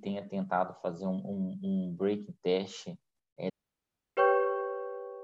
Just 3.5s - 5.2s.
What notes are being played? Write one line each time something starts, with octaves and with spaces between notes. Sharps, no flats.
G4 B4 C#5 G5 C#6 G6